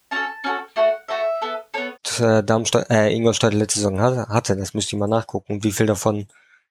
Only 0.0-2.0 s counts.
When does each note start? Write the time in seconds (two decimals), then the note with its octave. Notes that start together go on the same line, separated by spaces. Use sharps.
0.11 C#4 F#4 A4 A5
0.44 C#4 F#4 A4
0.76 A3 F#4 A4 F#5
1.08 A3 F#4 A4 E5
1.42 B3 A4
1.74 B3 A4 C#5